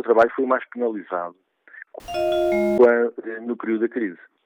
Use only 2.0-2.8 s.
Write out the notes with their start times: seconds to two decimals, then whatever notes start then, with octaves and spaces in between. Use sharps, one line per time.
2.08 F5
2.14 F4 D#5
2.32 F4
2.52 G#3